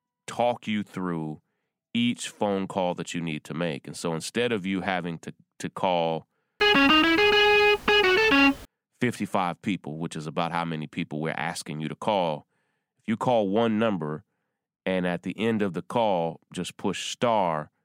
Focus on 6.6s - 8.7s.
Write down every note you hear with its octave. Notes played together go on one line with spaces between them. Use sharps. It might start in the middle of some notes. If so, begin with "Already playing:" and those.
G#4
C#4
D#4
E4
G#4
G#4
G#4
F#4
A4
C#4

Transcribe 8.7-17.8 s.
55 people, which is about how many people we're asking you to call, if you call one number and at the end of the call, just push star,